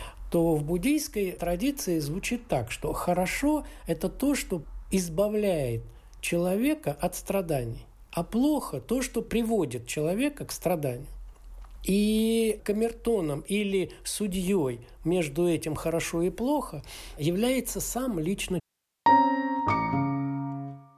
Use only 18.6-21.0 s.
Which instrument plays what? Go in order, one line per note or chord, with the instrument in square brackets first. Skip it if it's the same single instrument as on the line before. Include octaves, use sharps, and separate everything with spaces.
[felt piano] C4 C#4 [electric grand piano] A#5
[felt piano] A1 D6 C#7
C#3